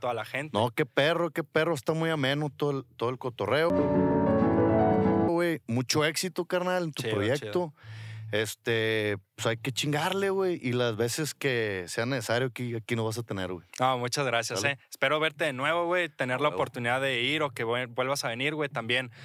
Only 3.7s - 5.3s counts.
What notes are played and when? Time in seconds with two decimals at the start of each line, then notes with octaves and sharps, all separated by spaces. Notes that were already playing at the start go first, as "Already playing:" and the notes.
Already playing: F#2 D5
3.78 D3
3.94 F#2
4.11 A3
4.26 A2 C#5
4.42 E3
4.58 A2 B4
4.68 E5
4.73 A3
4.79 F#5
4.90 G2
5.05 E3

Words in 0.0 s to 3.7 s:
toda la gente. No, qué perro, qué perro. Está muy ameno todo el, todo el cotorreo,